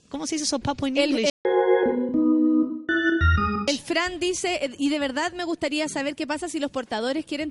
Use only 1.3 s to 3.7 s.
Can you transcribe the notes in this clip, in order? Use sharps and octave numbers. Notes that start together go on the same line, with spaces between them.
F#4 A#4 C5 G#5
B3
B3 D#4
E4 F#6 A6
E2 F6 A#6
G#3 D#6